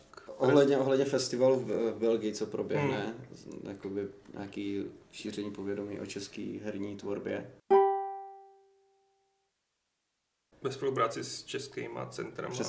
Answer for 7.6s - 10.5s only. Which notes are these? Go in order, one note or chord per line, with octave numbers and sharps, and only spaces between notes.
G4 B5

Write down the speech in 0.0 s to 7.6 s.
Ohledně, ohledně festivalu v, v Belgii, co proběhne, jakoby nějaký šíření povědomí o české herní tvorbě.